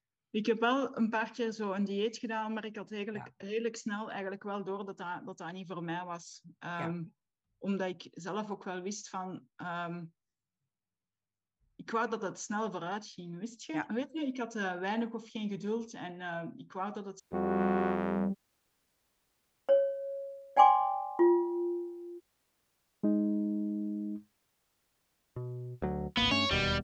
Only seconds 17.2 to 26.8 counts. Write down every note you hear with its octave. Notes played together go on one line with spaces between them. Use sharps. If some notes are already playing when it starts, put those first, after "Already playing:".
F2 G3 F#4
C#5
D5 G5 G#5 C6 D6
F4
G#3 D#4
B2
D2 F#3
D1 G#1 A#3 B3
G2 A3 C#4 C#5
E1 D#2 B2 G3